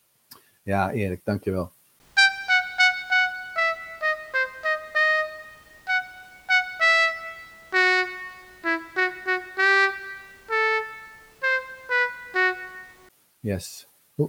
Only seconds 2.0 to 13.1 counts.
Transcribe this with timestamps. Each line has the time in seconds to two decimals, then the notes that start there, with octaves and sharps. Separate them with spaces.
2.17 G5
2.49 F#5
2.79 F#5
3.11 F#5
3.56 E5
4.02 D#5
4.34 C5
4.65 D#5
4.95 D#5
5.88 F#5
6.49 F#5
6.81 E5
7.74 F#4
8.65 E4
8.97 F#4
9.27 F#4
9.58 G4
10.50 A4
11.43 C5
11.90 B4
12.35 F#4